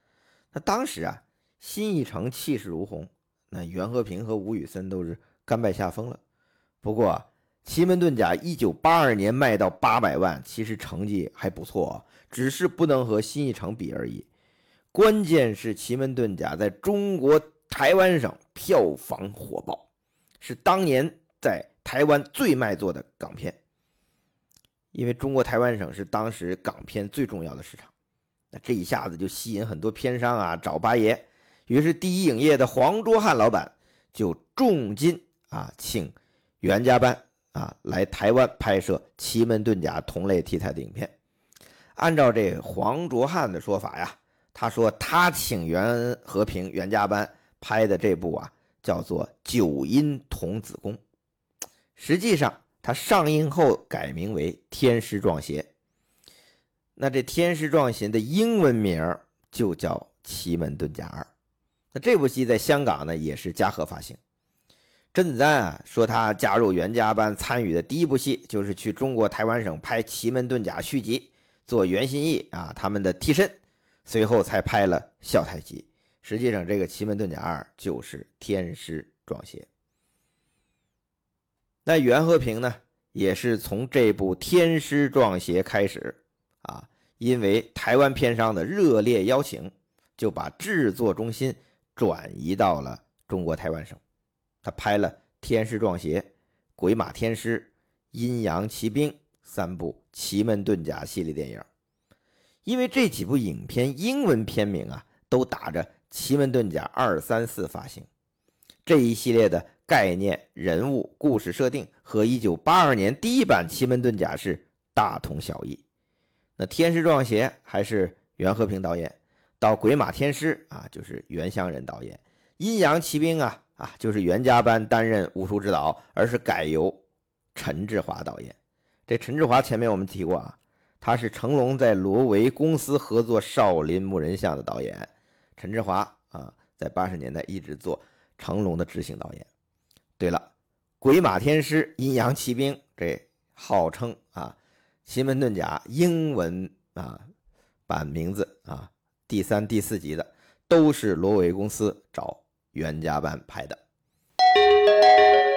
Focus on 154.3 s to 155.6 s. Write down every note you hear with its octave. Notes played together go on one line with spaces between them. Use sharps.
F#5
G#4
G#4
D#5
F#5
G#4
C#5